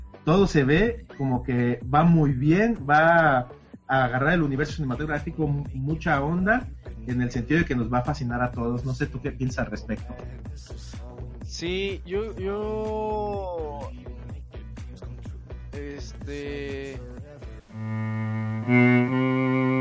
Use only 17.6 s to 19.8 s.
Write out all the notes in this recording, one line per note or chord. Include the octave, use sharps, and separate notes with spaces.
A2
B2
C3